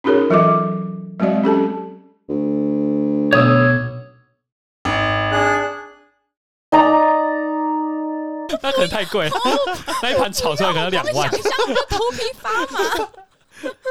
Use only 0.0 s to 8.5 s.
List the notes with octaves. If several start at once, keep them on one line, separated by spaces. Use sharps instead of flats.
C#4 D#4 F#4 G#4 A#4 C#5
E3 F#3 F4 A4 D#5 D6
F#3 G#3 C4 F#4 D5 D#5
C#4 G4 A4 A5
D2
B1 C#5 D#6 E6
G#1
D4 G#4 F#6
D#4 D5 A#5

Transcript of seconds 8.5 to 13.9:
那可能太贵了，那一盘炒出来可能两万。想象我就头皮发麻。